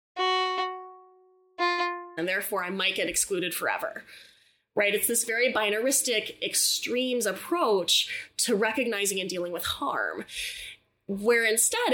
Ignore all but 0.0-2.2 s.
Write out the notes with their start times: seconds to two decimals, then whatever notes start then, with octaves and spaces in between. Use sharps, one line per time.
0.17 F#4
1.59 F4